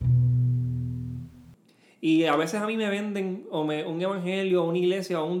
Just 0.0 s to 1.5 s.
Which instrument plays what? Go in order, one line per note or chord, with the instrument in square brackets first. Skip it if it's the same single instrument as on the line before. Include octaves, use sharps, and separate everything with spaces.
[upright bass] E2 B2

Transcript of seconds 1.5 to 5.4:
Y a veces a mí me venden o me, un evangelio, una iglesia, o un